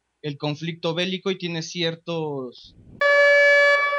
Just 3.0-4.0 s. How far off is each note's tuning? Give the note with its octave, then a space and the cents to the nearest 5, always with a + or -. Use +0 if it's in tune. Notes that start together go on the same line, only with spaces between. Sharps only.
D5 -45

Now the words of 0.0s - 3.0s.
el conflicto bélico y tienes ciertos